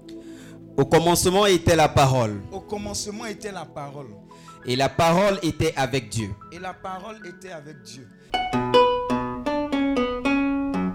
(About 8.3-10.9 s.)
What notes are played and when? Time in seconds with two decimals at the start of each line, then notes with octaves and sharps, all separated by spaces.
8.34 F#5
8.53 B2
8.74 B4
9.10 B2
9.46 D4
9.72 C#4
9.97 B3
10.25 C#4
10.74 F#2